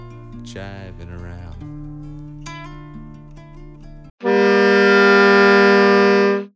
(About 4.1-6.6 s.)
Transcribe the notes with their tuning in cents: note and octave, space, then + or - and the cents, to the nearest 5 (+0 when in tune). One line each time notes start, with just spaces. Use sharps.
G3 +30 A#3 +40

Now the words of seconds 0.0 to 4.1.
jiving around.